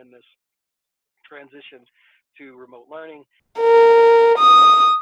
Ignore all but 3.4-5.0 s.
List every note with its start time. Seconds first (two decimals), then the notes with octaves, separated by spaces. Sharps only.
3.60 A#4
4.38 D#6